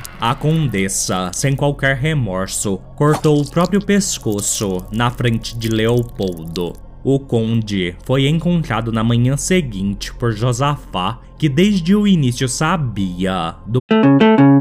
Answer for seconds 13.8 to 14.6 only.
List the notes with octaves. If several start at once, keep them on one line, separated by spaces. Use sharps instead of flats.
A3
C#3
A3
C#3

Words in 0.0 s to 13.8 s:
a condessa, sem qualquer remorso, cortou o próprio pescoço na frente de Leopoldo. O conde foi encontrado na manhã seguinte por Josafá, que desde o início sabia do